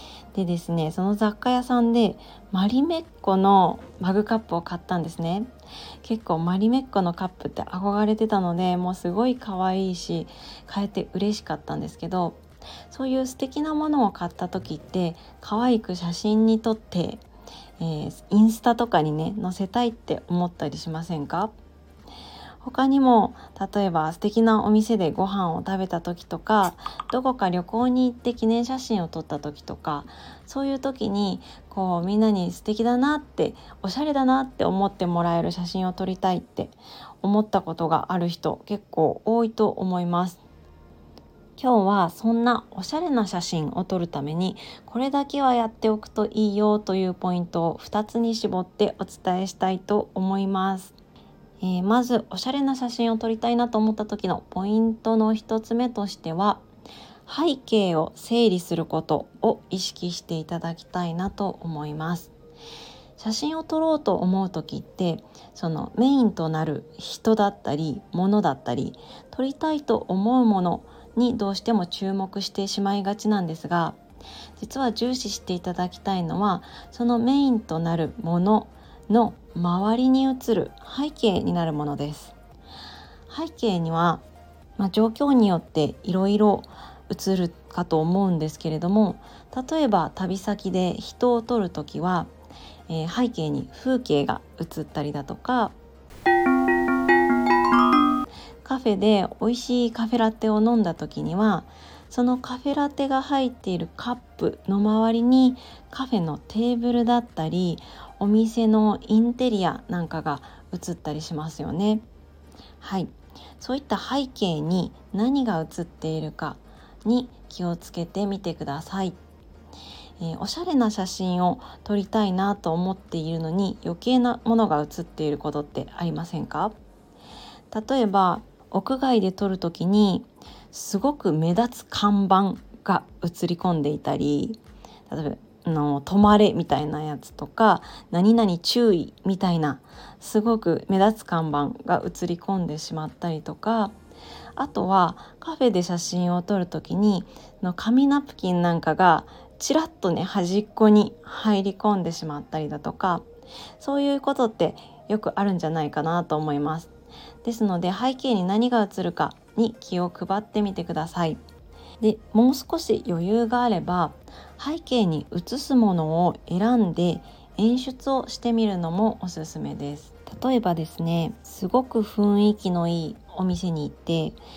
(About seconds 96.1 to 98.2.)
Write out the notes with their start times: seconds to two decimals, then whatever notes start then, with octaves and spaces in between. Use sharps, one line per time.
96.26 F4 G5
96.46 C4
96.68 F4
96.88 C4
97.09 F4 G#5
97.30 B3
97.46 G#5
97.50 F4 B5
97.65 C6
97.72 B3 D6
97.79 D#6
97.93 D4 D#6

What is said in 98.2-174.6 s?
カフェで美味しいカフェラテを飲んだ時にはそのカフェラテが入っているカップの周りにカフェのテーブルだったりお店のインテリアなんかが映ったりしますよね。はいそういった背景に何が映っているかに気をつけてみてください。えー、おしゃれな写真を撮りたいなと思っているのに余計なものが写っていることってありませんか？例えば屋外で撮る時にすごく目立つ看板が映り込んでいたり例えばの止まれみたいなやつとか何々注意みたいなすごく目立つ看板が映り込んでしまったりとかあとはカフェで写真を撮る時にの紙ナプキンなんかがちらっとね端っこに入り込んでしまったりだとかそういうことってよくあるんじゃないかなと思います。ですので背景に何が映るかに気を配ってみてください。でもう少し余裕があれば背景に映すものを選んで演出をしてみるのもおすすめです。例えばですねすごく雰囲気のいいお店に行って